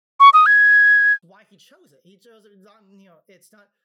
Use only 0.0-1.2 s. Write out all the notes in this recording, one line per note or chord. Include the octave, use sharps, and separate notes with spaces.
C#6
D#6
G#6